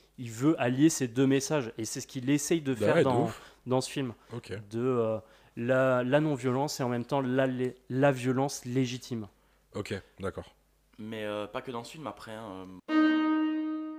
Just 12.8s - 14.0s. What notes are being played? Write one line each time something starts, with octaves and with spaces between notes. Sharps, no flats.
D#4